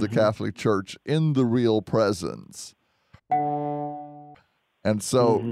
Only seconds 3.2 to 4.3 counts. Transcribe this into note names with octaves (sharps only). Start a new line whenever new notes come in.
D3 F#5